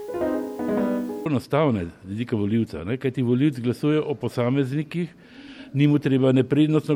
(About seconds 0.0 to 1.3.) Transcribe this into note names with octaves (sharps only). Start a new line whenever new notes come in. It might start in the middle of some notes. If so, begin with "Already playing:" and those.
Already playing: G#4
B4
F4
C4 D#4
G#4
B3 D#4
G#3
G3 B3
B4
G#4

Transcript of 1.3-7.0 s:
enostavne, z vidika voljivca. Kaj ti voljivci glasujejo o posameznikih, ni mu treba neprednostno